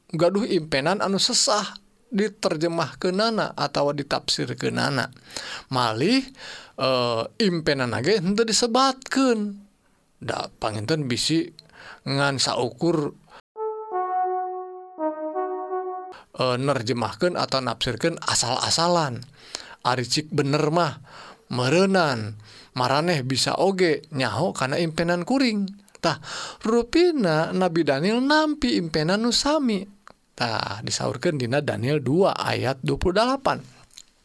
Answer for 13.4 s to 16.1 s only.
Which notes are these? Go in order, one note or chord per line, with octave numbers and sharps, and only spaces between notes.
A4
F#4
D#4
F#4
F#4